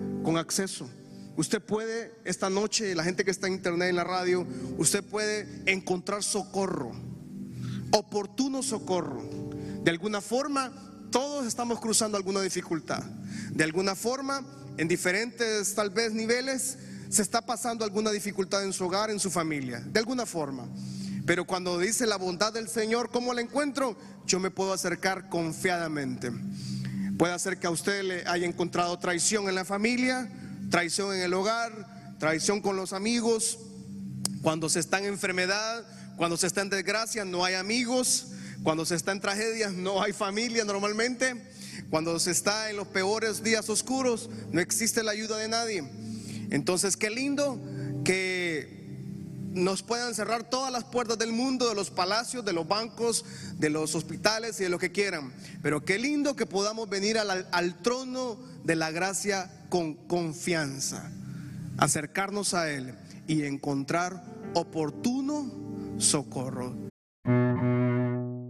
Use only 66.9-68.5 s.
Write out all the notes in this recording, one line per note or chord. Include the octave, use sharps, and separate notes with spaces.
B2
B2